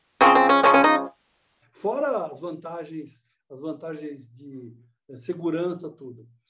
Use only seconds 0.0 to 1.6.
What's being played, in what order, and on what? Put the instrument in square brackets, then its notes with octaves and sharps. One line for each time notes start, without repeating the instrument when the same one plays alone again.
[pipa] C#3 F3 G#3 C4
C4
C#4
C#3 F3 G#3 C#4
C#4
D#4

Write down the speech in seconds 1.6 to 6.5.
Fora as vantagens, as vantagens de eh, segurança, tudo.